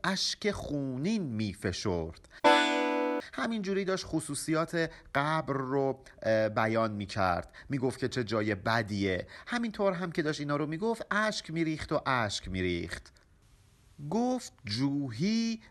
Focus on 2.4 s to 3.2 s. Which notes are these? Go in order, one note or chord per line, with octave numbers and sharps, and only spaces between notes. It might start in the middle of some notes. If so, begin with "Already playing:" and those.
B3 D4 E4